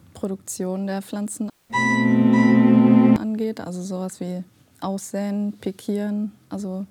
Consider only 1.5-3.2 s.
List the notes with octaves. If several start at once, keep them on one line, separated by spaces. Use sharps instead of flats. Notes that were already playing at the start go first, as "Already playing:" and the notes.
B2 A3 C4 B5
B5